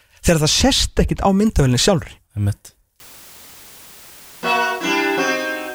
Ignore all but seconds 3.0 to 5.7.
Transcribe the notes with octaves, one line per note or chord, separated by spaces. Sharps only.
A#3 F#4 E5
G3 D4 E4
C4 D#4 F#4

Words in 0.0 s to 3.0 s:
þegar það sérst ekkit á myndavælinu sjálfri. Einmitt.